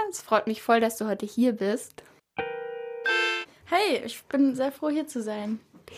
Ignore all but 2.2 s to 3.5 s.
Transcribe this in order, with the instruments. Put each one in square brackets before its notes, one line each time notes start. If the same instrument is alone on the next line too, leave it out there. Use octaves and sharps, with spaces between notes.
[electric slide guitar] A#4 B4 G5
[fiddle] F4 A4 [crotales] G6